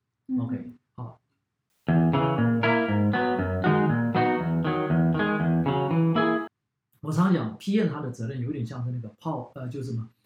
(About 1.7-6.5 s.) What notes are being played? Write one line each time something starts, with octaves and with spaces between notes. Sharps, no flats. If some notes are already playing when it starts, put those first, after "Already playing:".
E2
C#3 E3
A#2
A#3 E4 A#4
G#2
F#3 B3
F#2
D#3 G#3 D#4 F#4
A#2
F#3 B3 D#4 F#4
E2
D#3 F#3
E2
D#3 G#3
E2
C#3 F#3
E3
A#3 E4 G#4